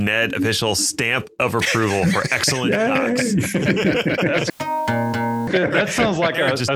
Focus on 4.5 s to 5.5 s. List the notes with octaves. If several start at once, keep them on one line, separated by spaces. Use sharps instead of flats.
D#4 D#5
A#2
A#2